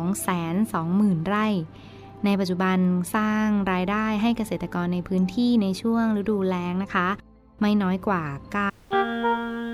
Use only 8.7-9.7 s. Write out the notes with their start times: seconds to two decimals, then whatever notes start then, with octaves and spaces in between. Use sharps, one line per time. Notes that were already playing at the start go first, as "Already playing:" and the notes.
8.92 A#3 G4
9.24 A#4